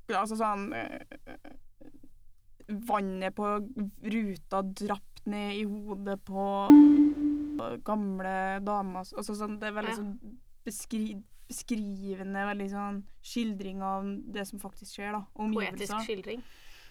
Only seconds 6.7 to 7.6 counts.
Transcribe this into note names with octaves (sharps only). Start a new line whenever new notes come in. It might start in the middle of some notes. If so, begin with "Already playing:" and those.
Already playing: D4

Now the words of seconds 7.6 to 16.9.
gamle damer Altså sånn Det er veldig Ja. sånn beskri beskrivende, veldig sånn skildring av det som faktisk skjer, da. Omgivelser. poetisk skildring.